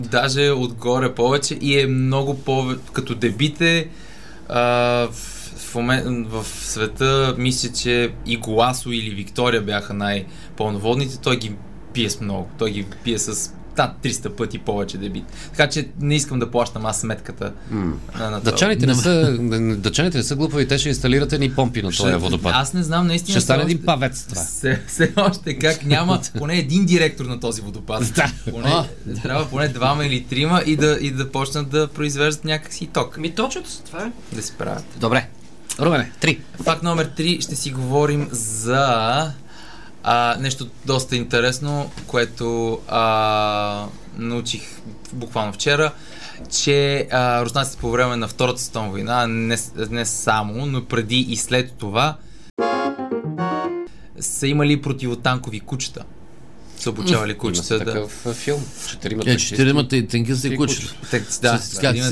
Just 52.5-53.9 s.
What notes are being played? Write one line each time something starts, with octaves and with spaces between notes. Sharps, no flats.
A#3 F4 G#4 C#5 F5
C4
C#4
C4
A#3
D#3
F3 F#4 A#4 C#5 F#5
D#4
F4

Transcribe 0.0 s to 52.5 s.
Даже отгоре повече и е много повече, като дебите а, в, в, момент, в света, мисля, че и Голасо или Виктория бяха най-пълноводните, той ги пие с много, той ги пие с над 300 пъти повече дебит. Така че не искам да плащам аз сметката М. на, на. Дъчаните не, са, дъчаните не са глупави, те ще инсталират едни помпи на този водопад. Аз не знам, наистина. Ще стане един павец това. Все, все още как няма поне един директор на този водопад. Да. Поне, А, трябва поне двама или трима и да, и да почнат да произвеждат някакси ток. Ми точат, това е. Да се правят. Добре. Румене, три. Факт номер 3 ще си говорим за а, нещо доста интересно, което а, научих буквално вчера, че а, руснаците по време на Втората световна война, не, не само, но преди и след това,